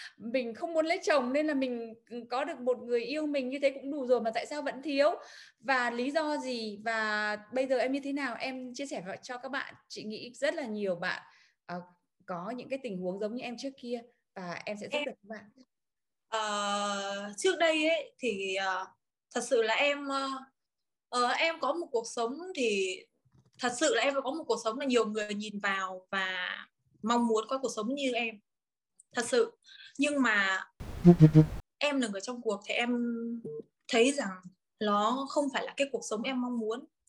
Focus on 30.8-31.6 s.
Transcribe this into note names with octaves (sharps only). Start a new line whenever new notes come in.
F3
D#3
D#3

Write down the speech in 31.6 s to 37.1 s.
em là người trong cuộc thì em thấy rằng nó không phải là cái cuộc sống em mong muốn.